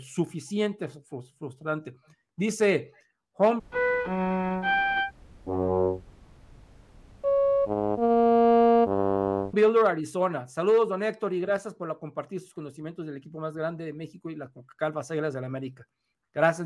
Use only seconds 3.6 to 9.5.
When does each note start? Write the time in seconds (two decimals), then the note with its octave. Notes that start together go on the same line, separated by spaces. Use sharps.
3.74 B4
4.09 F#3
4.65 G5
5.47 F#2
7.24 C#5
7.67 G#2
7.98 A#3
8.87 G2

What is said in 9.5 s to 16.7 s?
Builder Arizona. Saludos, don Héctor, y gracias por compartir sus conocimientos del equipo más grande de México y las Calvas Águilas de la América. Gracias,